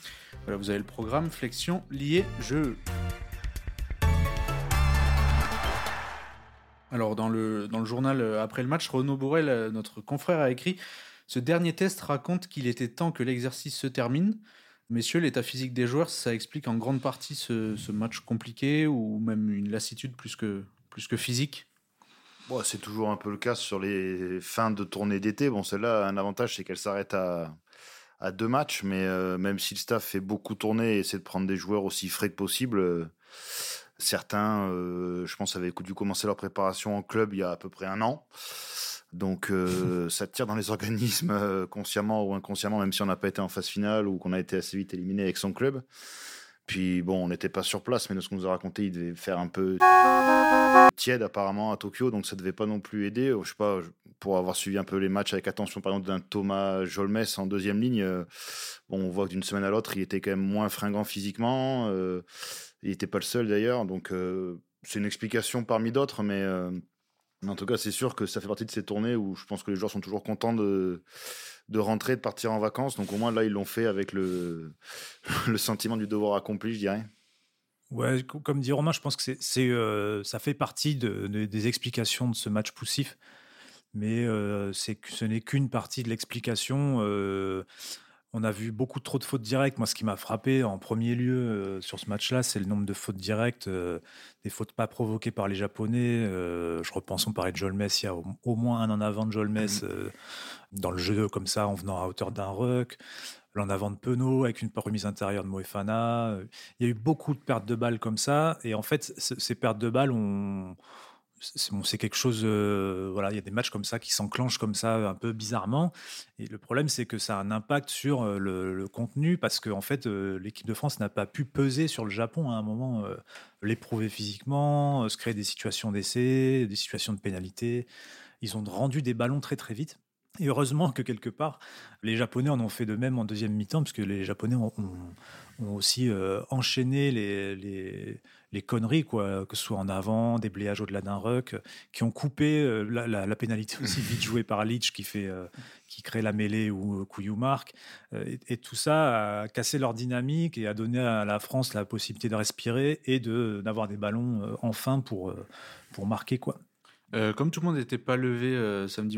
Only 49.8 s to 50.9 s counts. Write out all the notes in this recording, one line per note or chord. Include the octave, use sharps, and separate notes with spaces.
F#4 G#5
C4
D#4
C4
F#4